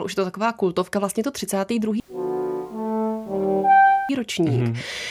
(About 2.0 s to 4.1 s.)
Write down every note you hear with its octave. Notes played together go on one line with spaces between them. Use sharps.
D3 F3 B3 F#4
A3
D#2 G3
G5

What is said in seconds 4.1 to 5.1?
ročník. Mm-hmm.